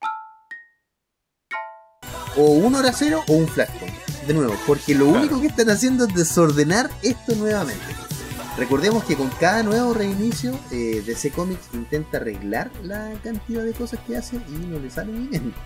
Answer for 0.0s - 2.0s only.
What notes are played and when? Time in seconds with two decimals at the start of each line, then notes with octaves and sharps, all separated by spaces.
0.02 G#5 A5 E6 F6
0.51 A#6
1.51 E5 A5 C6 F6 A#6 C#7